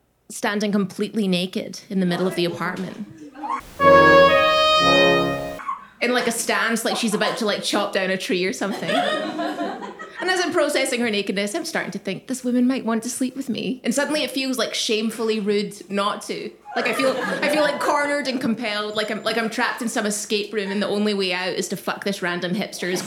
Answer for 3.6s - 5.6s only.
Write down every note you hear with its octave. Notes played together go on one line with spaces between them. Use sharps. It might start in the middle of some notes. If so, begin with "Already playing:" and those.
F2 D#3 C#5
D#5
C#2 C#3 F3